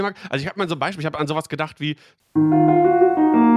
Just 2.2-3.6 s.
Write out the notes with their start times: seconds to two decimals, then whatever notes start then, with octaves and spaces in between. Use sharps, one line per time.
2.35 D#3
2.52 F4
2.68 F4
2.84 F#4
3.01 F#4
3.17 D#4
3.34 A#3